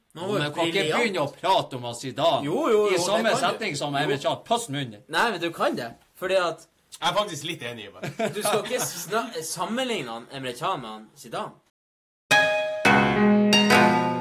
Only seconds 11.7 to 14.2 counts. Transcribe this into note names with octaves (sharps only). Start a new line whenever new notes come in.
D#5 G#5
C#2 B2 F#4
G#3
A#5
B2 F3 B3